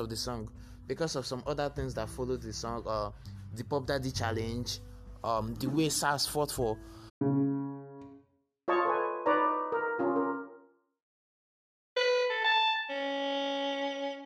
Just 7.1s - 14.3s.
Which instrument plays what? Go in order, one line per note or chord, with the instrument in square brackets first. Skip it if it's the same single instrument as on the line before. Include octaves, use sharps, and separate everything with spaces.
[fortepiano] C#3
[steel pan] F4 C#5 D#5 A5 C#6
A4 B4 G#5
D#4 B4 C#5 D5 A#5
A#4
C#4 F4 G4
A#4
[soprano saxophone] B4
A4
A5
C#4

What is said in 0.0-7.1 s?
of the song, because of some other things that followed the song, uh, the Pop Daddy challenge, um, the way SARS fought for